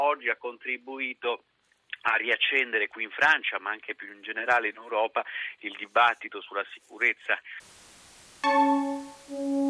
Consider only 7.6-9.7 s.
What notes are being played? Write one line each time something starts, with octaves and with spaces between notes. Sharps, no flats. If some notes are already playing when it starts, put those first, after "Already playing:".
C#4 A5 C#6
C#4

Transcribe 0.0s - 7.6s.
oggi ha contribuito a riaccendere qui in Francia, ma anche più in generale in Europa, il dibattito sulla sicurezza